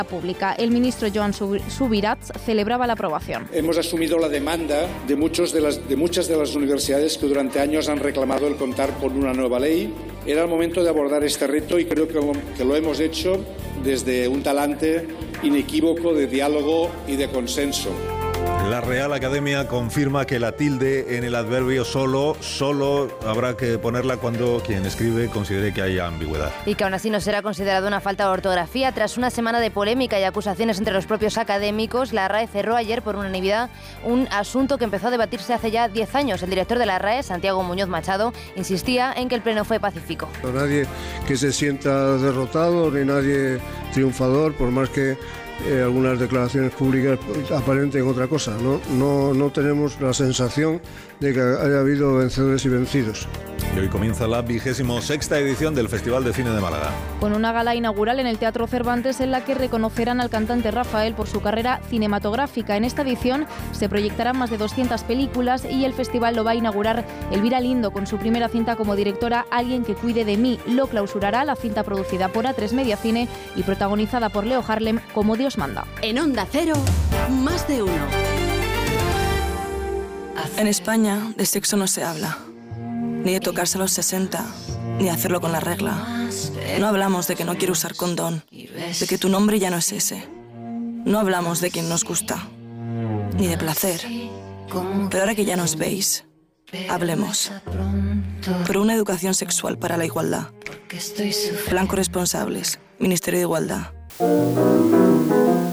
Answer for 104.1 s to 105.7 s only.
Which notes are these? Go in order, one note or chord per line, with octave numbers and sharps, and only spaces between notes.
F3 A#3 D4
B2
F#3 B3 D#4 G4
A2
F#3 B3 E4 G4
D#3
G#3 B3
F3